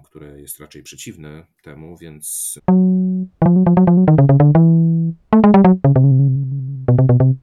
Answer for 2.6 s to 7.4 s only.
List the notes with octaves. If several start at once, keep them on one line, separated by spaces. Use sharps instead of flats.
F#3
E3
F3
F#3
F3
F#3
F3
F#3
D#3
C#3
C#3
D3
E3
A3
G#3
G3
F#3
C#3
C3
C#3
C3
C#3
C3
C#3
C3
C#3
C3
C#3
C3
B2
C3
B2
C3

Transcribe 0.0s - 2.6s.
które jest raczej przeciwne temu, więc